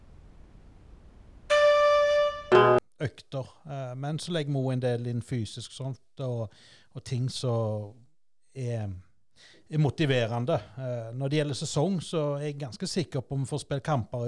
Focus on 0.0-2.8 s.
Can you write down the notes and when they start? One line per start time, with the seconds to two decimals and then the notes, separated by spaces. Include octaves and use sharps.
1.50 D5
2.52 B2 G#3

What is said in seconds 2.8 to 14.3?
økter. Uh, men så legger vi en del inn fysisk sånt, og, og ting som er, er, motiverende. når det gjelder sesong, så er jeg ganske sikker på om vi får spille kamper